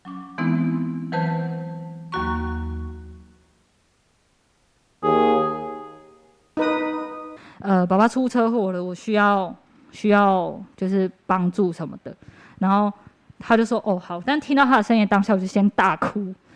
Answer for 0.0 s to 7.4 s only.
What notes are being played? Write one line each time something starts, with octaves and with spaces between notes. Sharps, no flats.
F#3 C#4 D6
E3 G#3 B3 C4 D#4 E4
E3 F#3 B4 C5 A5 G6
D#2 F#3 A#3 F#4 A#5 C#6
D#2 G#4
D#4 B4 D#6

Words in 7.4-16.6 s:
呃，爸爸出车祸了，我需要需要就是帮助什么的。然后他就说，哦，好。但听到他的声音，当下我就先大哭，